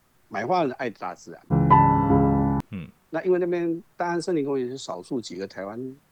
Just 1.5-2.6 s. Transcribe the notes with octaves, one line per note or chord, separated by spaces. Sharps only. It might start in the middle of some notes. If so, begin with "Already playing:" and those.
Already playing: C#2 E3
C#3 A5 B5
C#2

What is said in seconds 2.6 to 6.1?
嗯。那因为那边大安森林公园是少数几个台湾